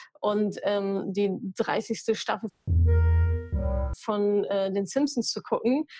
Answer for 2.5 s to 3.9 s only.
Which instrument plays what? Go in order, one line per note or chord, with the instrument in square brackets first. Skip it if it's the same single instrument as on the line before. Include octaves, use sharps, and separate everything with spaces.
[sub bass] E2
[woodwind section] A#4
[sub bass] C2 [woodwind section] A2 F#3 G3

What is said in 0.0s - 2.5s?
und ähm, die 30. Staffel